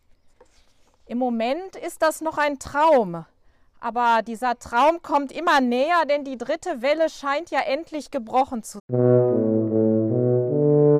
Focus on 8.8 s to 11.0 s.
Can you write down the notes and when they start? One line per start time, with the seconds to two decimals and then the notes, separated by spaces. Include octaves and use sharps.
8.90 B2
9.30 A2
9.70 A2
10.10 B2
10.49 D3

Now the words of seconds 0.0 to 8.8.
Im Moment ist das noch ein Traum, aber dieser Traum kommt immer näher, denn die dritte Welle scheint ja endlich gebrochen zu